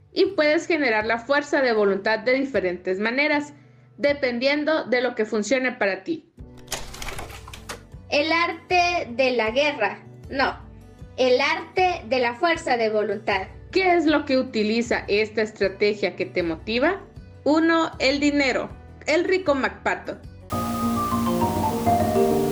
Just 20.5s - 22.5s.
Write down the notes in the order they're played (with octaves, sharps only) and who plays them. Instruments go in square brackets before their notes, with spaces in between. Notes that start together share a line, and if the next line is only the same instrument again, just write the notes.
[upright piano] A#1 [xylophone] D#6
[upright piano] A#1
[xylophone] D#6
[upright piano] A#2
[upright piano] A#1 [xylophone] D6
[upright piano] A#1 [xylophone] C6
[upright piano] F3 [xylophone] C6
[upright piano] A1 [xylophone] A#5
[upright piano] A1
[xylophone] A5
[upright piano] A#3
[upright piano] A1 [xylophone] F5
[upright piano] A1 [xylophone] D#5
[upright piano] A#3 [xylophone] G4
[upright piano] D3